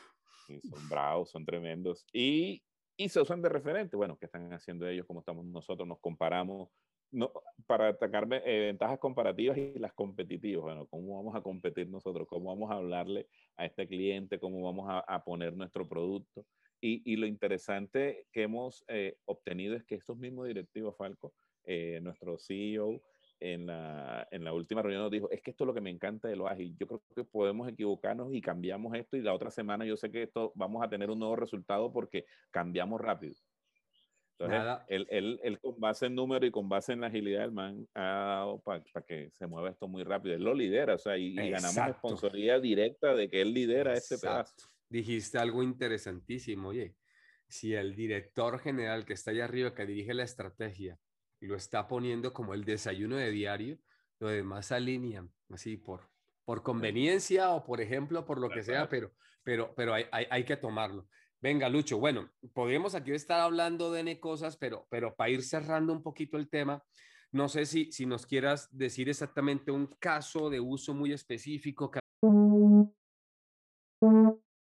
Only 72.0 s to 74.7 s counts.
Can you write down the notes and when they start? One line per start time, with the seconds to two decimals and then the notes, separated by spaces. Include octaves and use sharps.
72.23 A3
72.29 G#3
74.02 A3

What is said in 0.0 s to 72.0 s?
Son bravos, son tremendos. Y, y se usan de referente. Bueno, ¿qué están haciendo ellos? ¿Cómo estamos nosotros? Nos comparamos. No, para atacar eh, ventajas comparativas y las competitivas. Bueno, ¿cómo vamos a competir nosotros? ¿Cómo vamos a hablarle a este cliente? ¿Cómo vamos a, a poner nuestro producto? Y, lo interesante que hemos eh, obtenido es que estos mismos directivos, Falco, eh, nuestro CEO, en la, en la, última reunión nos dijo, es que esto es lo que me encanta de lo ágil. Yo creo que podemos equivocarnos y cambiamos esto y la otra semana yo sé que esto vamos a tener un nuevo resultado porque cambiamos rápido. Entonces, él, él, él, con base en número y con base en la agilidad del man ha dado para que se mueva esto muy rápido. Él lo lidera, o sea, y, ganamos responsabilidad directa de que él lidera este pedazo dijiste algo interesantísimo. Oye, si el director general que está allá arriba, que dirige la estrategia, lo está poniendo como el desayuno de diario, lo demás alinean, así por, por conveniencia o por ejemplo, por lo que sea, pero, pero, pero hay, hay, que tomarlo. Venga, Lucho, bueno, podríamos aquí estar hablando de N cosas, pero, pero para ir cerrando un poquito el tema, no sé si, si nos quieras decir exactamente un caso de uso muy específico que